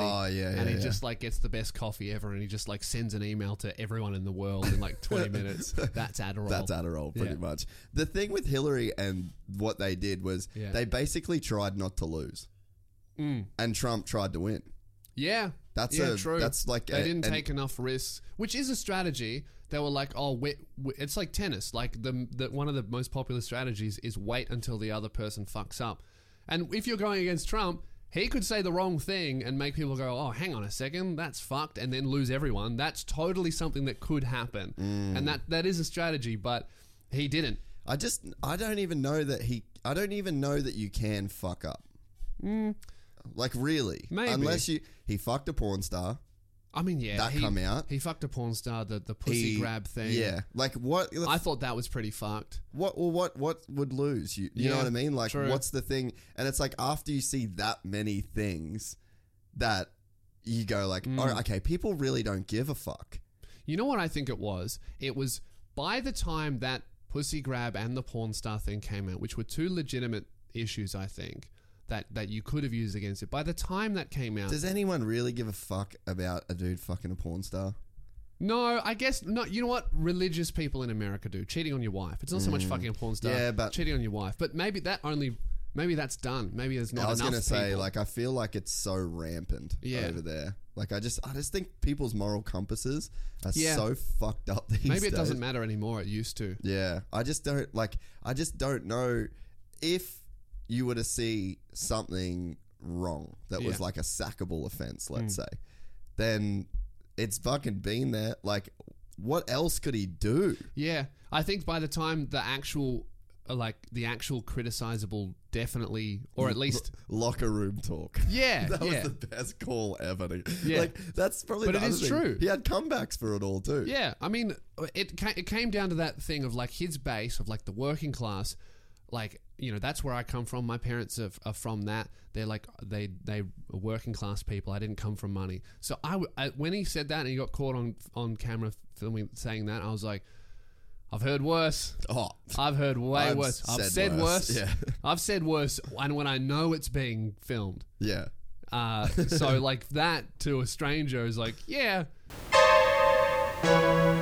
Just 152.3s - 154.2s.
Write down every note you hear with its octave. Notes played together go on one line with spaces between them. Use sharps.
C5 C#5 D#5 A5 C6
E3 B4 C#5